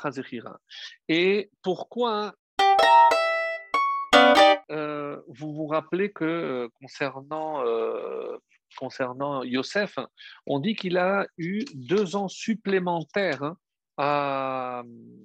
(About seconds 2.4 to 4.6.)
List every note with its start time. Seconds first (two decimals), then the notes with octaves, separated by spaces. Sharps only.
2.59 G4
2.79 E5 A#5
3.11 E5
3.74 C#6
4.13 B3 C#4 D5 F5
4.35 D#4 G4 D5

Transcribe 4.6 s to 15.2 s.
euh, vous vous rappelez que euh, concernant, euh, concernant Yosef, on dit qu'il a eu deux ans supplémentaires hein,